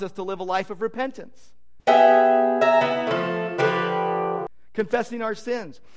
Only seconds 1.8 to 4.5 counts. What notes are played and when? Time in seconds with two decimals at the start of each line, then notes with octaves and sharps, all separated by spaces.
1.87 B3 G4 G#4 E5
2.61 E5 G#5 A#5
2.81 B3 E4
3.07 F3 A3
3.58 D3 F3 G4 B4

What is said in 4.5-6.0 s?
confessing our sins,